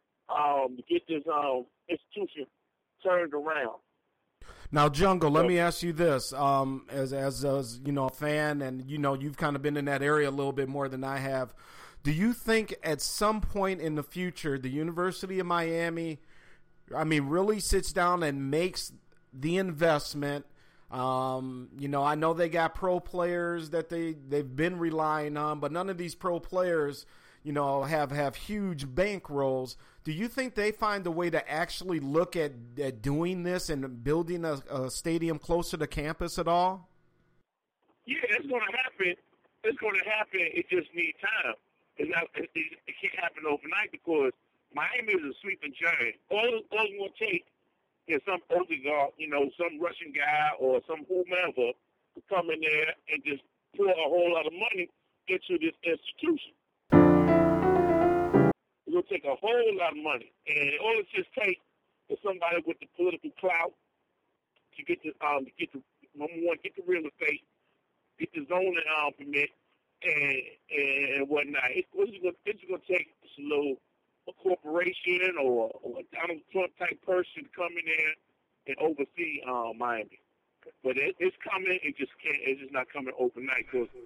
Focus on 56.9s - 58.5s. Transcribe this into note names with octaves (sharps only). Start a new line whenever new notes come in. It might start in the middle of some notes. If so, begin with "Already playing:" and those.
F2 D3 F3 D4
E4
F#4
F4
E4
F4
C#3 E3 G3 G4